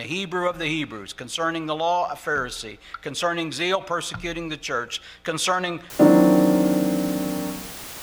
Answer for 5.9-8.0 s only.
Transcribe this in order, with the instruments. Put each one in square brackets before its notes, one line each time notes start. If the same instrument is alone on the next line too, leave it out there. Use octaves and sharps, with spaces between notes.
[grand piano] D#3 E3 F#3 A#3 C4 D4